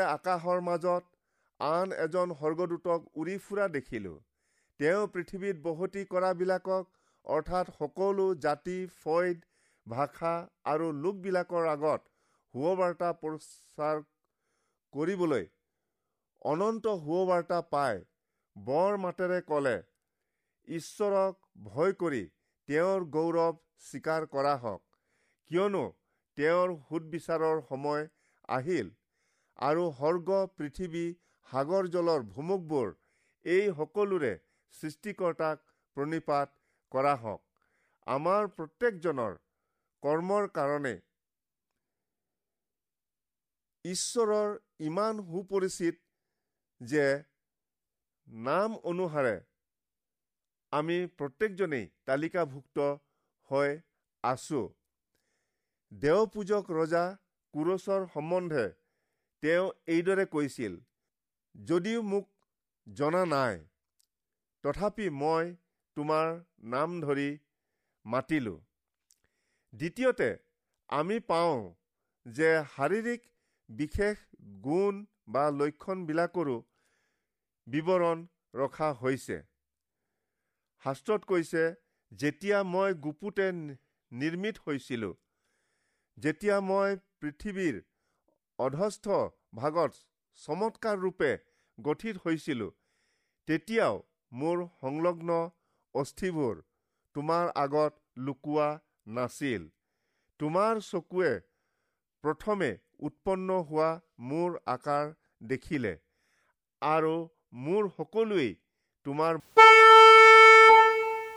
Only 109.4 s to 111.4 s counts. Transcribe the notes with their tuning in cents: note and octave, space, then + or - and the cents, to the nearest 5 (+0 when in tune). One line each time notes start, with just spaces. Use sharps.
A4 +20